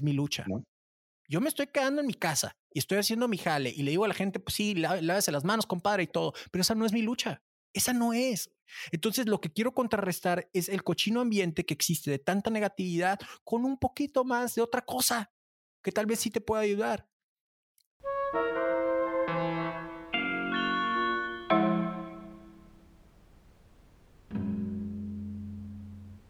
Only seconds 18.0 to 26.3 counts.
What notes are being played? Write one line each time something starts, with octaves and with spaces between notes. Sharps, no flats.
C#5
E4 A#4 E5
C5 A#5 D6 F#6
A5
E3
E5 B5 C#6 G6
F#1 A#3 F5
C#6 F#6 A6 G7
A#2
F3 G#3 E4 E5 F#5 C6
F#2 G#3